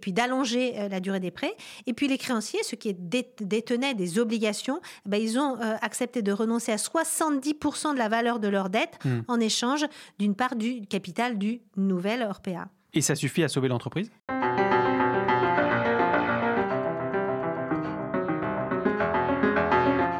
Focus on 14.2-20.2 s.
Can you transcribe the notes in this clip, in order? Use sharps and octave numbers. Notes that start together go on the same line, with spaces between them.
C4
B2
G3
B2
C4
B2
G3
B2
F3
A#1
A#2
A#3
F3
A#1
A#2
A#3
G3
C3
E3
C3
G3
C3
E3
C3
D#3
C2
C3
F#3
D#3
C2
C3
F#3
G#3
E2
B2
C#4
G#3
E2
B2
C#4
F3